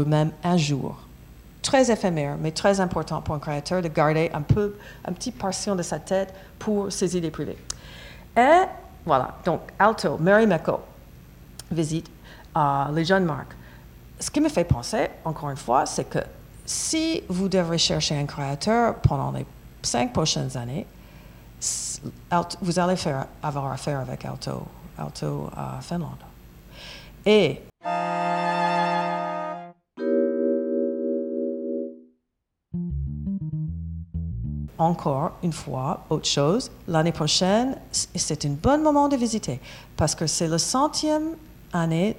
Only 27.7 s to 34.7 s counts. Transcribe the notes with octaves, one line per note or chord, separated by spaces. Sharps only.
F3 D#4 F5 G#5 A5
B3 D#4 E4 G4 A#4 C#5
F3
C#2
D2
G3
D#3
D#3
E2
E2
A#1
D2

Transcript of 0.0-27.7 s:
eux-mêmes un jour. Très éphémère, mais très important pour un créateur de garder un peu, un petit portion de sa tête pour ses idées privées. Et voilà, donc Alto, Mary Mecco, visite euh, les jeunes marques. Ce qui me fait penser, encore une fois, c'est que si vous devrez chercher un créateur pendant les cinq prochaines années, vous allez faire, avoir affaire avec Alto, Alto euh, Finlande. Et